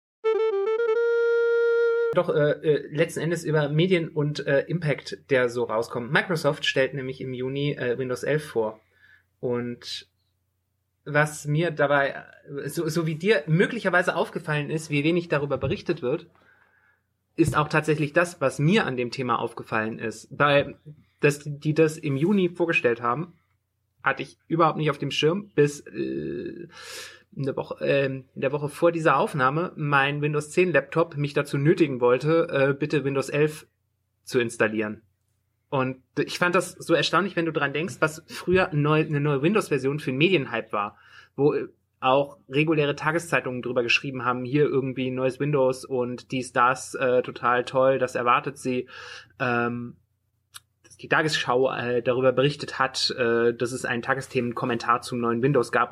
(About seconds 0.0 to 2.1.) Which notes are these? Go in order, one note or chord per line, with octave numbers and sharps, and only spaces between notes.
A4
G4
A4
G4
A4
A#4
A4
A#4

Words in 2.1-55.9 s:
doch äh, äh, letzten Endes über Medien und äh, Impact, der so rauskommt. Microsoft stellt nämlich im Juni äh, Windows 11 vor. Und was mir dabei, äh, so, so wie dir möglicherweise aufgefallen ist, wie wenig darüber berichtet wird, ist auch tatsächlich das, was mir an dem Thema aufgefallen ist. Bei, dass die das im Juni vorgestellt haben, hatte ich überhaupt nicht auf dem Schirm, bis äh, in, der Woche, äh, in der Woche vor dieser Aufnahme mein Windows 10 Laptop mich dazu nötigen wollte, äh, bitte Windows 11 zu installieren. Und ich fand das so erstaunlich, wenn du dran denkst, was früher neu, eine neue Windows-Version für Medienhype war, wo äh, auch reguläre Tageszeitungen drüber geschrieben haben, hier irgendwie neues Windows und dies, das, äh, total toll, das erwartet sie. Ähm, die Tagesschau äh, darüber berichtet hat, äh, dass es einen Tagesthemen-Kommentar zum neuen Windows gab,